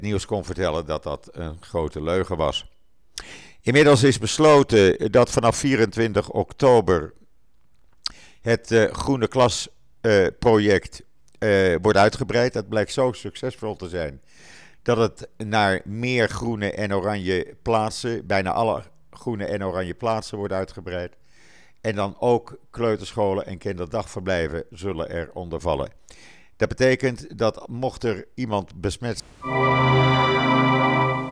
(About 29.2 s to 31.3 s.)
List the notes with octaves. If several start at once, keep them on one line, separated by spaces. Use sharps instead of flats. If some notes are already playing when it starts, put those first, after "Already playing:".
D#2 C3 B5 D6